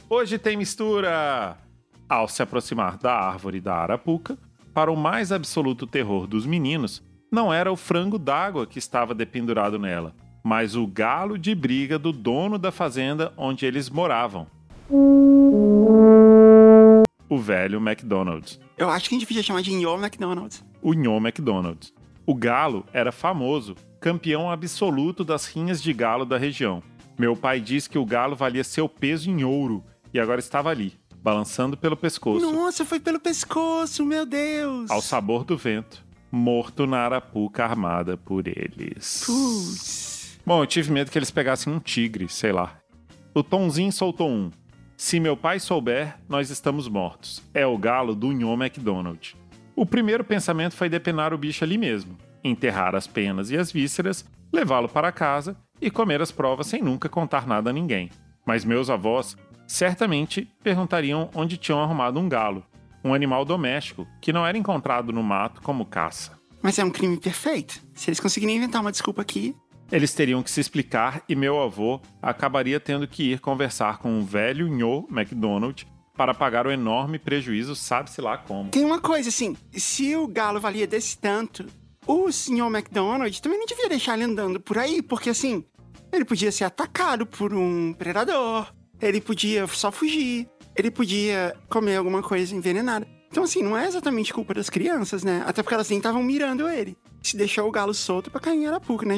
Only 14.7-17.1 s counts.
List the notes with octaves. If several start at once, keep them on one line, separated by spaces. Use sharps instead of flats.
C#4
G#3
A3